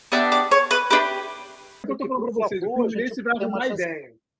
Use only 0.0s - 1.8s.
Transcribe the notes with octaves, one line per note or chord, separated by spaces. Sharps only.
B3 D4 G4 E5
D5
C#5
B4
D4 G4 B4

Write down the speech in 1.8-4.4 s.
o que eu tô falando para vocês. O Fluminense vai arrumar chance... ideia.